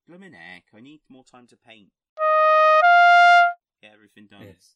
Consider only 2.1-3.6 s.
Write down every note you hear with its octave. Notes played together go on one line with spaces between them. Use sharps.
D#5
F5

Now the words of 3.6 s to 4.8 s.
get everything done. Yes.